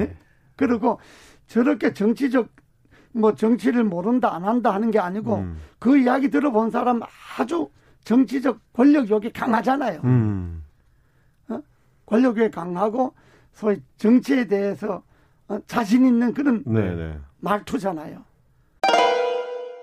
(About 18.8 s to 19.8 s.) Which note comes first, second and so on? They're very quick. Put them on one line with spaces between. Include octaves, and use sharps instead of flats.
G5 A#4 F5 B4